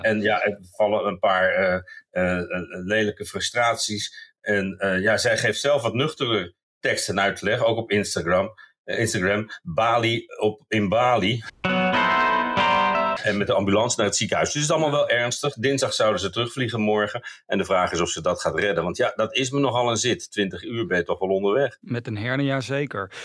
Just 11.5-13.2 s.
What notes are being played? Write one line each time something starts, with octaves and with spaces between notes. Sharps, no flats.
F#3 B3
B3 D#4 E4 A4 C5
G3 B3 G4 C5 A#5
E5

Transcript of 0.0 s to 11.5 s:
En ja, er vallen een paar uh, uh, lelijke frustraties. En ja, zij geeft zelf wat nuchtere tekst en uitleg, ook op Instagram. Instagram, Bali op, in Bali.